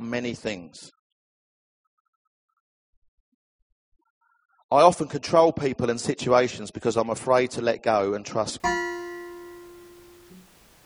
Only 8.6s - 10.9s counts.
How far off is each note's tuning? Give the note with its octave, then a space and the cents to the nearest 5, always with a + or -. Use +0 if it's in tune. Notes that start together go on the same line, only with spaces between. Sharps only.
F4 +0 B5 -25